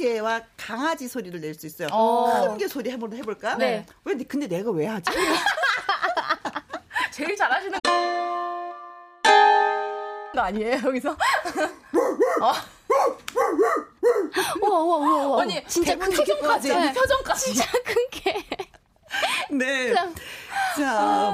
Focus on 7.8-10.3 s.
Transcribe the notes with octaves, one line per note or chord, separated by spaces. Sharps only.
F4 D5
G#4 D#5 G5 A5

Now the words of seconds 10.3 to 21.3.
거 아니에요 여기서? 어. 우와 우와 우와 우와. 아니 진짜 큰 표정까지 네. 표정까지 진짜 큰 개. 네. 자,